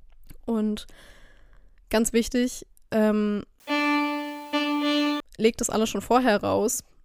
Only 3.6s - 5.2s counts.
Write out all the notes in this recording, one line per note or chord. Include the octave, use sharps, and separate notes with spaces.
D4
D4
D4